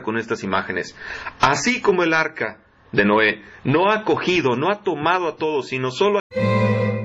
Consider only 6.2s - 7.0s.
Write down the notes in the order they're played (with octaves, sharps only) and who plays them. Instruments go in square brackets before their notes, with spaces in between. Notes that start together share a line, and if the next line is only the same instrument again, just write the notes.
[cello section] A2 G3 G#3 B4 C5